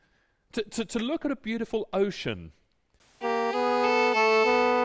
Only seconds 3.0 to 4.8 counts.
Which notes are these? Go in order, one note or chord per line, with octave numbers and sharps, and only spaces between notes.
A#3 G4
B3 G#4
A4
A3 A4
B3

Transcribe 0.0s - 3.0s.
To, to, to look at a beautiful ocean,